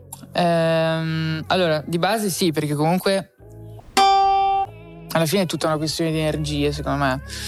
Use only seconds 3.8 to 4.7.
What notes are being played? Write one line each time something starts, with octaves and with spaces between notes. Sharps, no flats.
G4